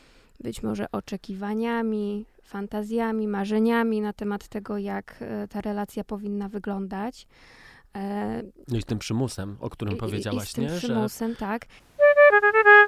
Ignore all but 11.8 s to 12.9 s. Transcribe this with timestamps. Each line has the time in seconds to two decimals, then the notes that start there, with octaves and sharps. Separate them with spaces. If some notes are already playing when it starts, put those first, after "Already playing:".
12.00 D5
12.16 D5
12.31 G#4
12.42 G#4
12.53 A4
12.64 G#4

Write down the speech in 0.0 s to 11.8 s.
być może oczekiwaniami, fantazjami, marzeniami na temat tego, jak e, ta relacja powinna wyglądać. E, no i z tym przymusem, o którym powiedziałaś, i z tym nie? przymusem, że... tak.